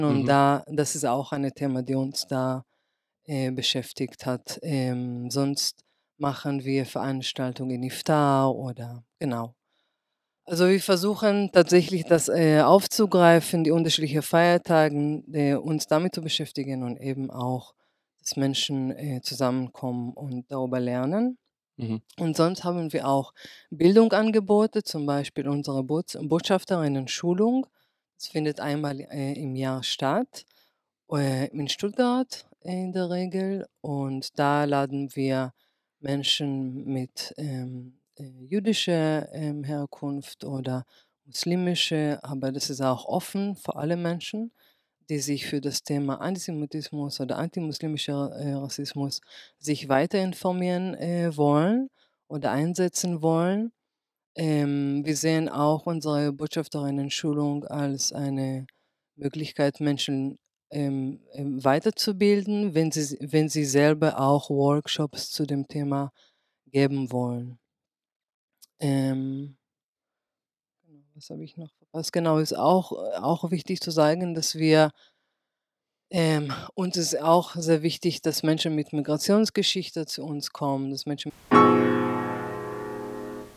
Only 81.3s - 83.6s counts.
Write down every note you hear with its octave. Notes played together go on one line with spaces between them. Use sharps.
G#2 B2 F3 G#3 C#6 E6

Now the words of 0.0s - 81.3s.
Und mhm. da, das ist auch ein Thema, die uns da äh, beschäftigt hat. Ähm, sonst machen wir Veranstaltungen in Iftar oder genau. Also wir versuchen tatsächlich das äh, aufzugreifen, die unterschiedlichen Feiertage, äh, uns damit zu beschäftigen und eben auch, dass Menschen äh, zusammenkommen und darüber lernen. Mhm. Und sonst haben wir auch Bildungsangebote, zum Beispiel unsere Bots Botschafterinnen-Schulung. Das findet einmal äh, im Jahr statt, äh, in Stuttgart in der Regel. Und da laden wir Menschen mit ähm, äh, jüdische ähm, Herkunft oder muslimische, aber das ist auch offen für alle Menschen, die sich für das Thema Antisemitismus oder antimuslimischer äh, Rassismus sich weiter informieren äh, wollen oder einsetzen wollen. Ähm, wir sehen auch unsere Botschafterinnen-Schulung als eine Möglichkeit, Menschen ähm, ähm, weiterzubilden, wenn sie, wenn sie selber auch Workshops zu dem Thema geben wollen. Ähm, genau, was habe ich noch was genau ist auch auch wichtig zu sagen, dass wir ähm, uns ist auch sehr wichtig, dass Menschen mit Migrationsgeschichte zu uns kommen, dass Menschen